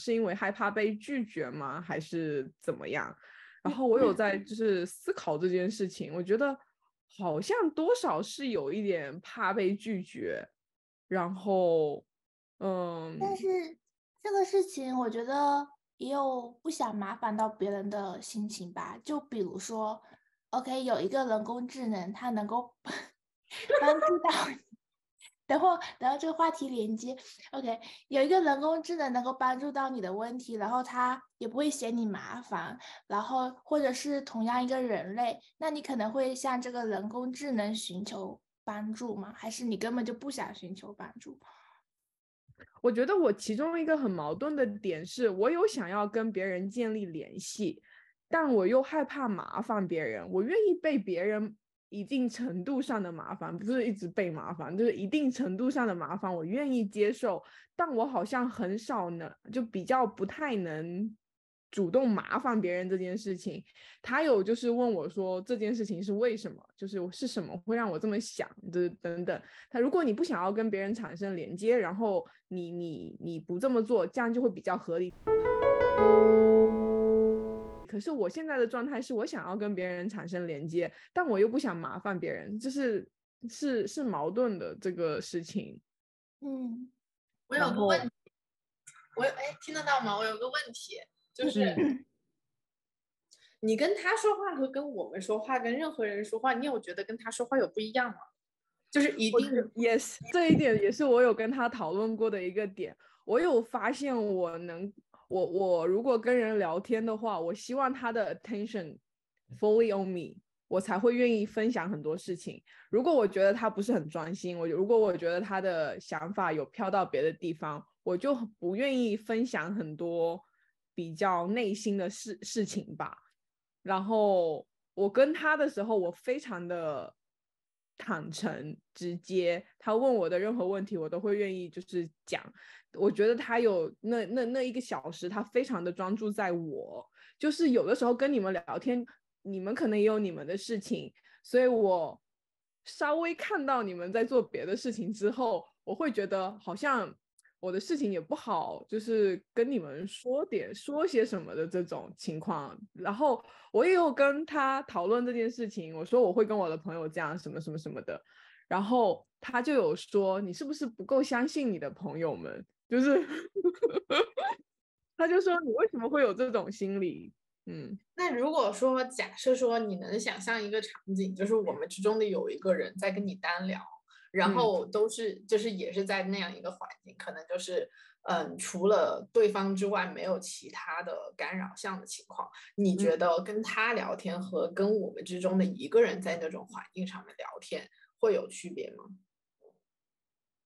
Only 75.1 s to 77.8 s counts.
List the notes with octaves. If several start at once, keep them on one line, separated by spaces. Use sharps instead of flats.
A4
B4
C#5
B4
A3 G#4
A3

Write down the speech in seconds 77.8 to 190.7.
可是我现在的状态是我想要跟别人产生连接，但我又不想麻烦别人，就是是是矛盾的这个事情。嗯，我有个问题，我哎听得到吗？我有个问题就是。你跟他说话和跟我们说话，跟任何人说话，你有觉得跟他说话有不一样吗？就是一定，yes，这一点也是我有跟他讨论过的一个点。我有发现，我能，我我如果跟人聊天的话，我希望他的 attention fully on me，我才会愿意分享很多事情。如果我觉得他不是很专心，我如果我觉得他的想法有飘到别的地方，我就不愿意分享很多比较内心的事事情吧。然后我跟他的时候，我非常的坦诚直接，他问我的任何问题，我都会愿意就是讲。我觉得他有那那那一个小时，他非常的专注在我。就是有的时候跟你们聊天，你们可能也有你们的事情，所以我稍微看到你们在做别的事情之后，我会觉得好像。我的事情也不好，就是跟你们说点说些什么的这种情况。然后我也有跟他讨论这件事情，我说我会跟我的朋友这样什么什么什么的。然后他就有说，你是不是不够相信你的朋友们？就是他就说你为什么会有这种心理？嗯，那如果说假设说你能想象一个场景，就是我们之中的有一个人在跟你单聊。然后都是就是也是在那样一个环境，可能就是嗯，除了对方之外没有其他的干扰项的情况。你觉得跟他聊天和跟我们之中的一个人在那种环境上面聊天会有区别吗？